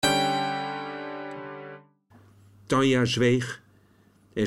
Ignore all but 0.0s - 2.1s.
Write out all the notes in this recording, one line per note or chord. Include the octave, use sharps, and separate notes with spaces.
D3 G3 C#4 G5